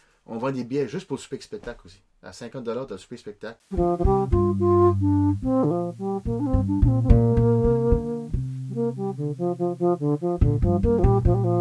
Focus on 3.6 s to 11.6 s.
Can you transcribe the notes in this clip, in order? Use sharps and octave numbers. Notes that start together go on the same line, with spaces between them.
G3
D3 F3
F3
C3 G3
G2 F4
F4
D4
A#2 C4
D3
F3
G3
A#2 A#3
D4
C4
G2
D4
A#2 D4
C4
C4
A#2 A#3
A#2
C3
D3
C3
G3
A#3
G3
D3
F3
F3
F3
D3
F3
A#2 D3
G2 F3
G2 A#3
F3
A#2 G3
A#2 F3
G3
F3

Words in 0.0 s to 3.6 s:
on vend des billets juste pour le souper spectacle aussi. À 50$, t'as le souper spectacle.